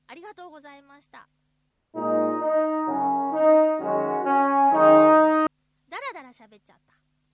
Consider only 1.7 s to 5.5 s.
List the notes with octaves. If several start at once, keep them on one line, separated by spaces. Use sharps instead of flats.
A#2 G#3 D#4
D#4
F#2 C#3 F#3 C#4
D#4
F#2 D#3 G#3 C#4 F#4
C#4
F#2 D#3 G#3 D#4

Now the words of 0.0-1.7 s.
ありがとうございました。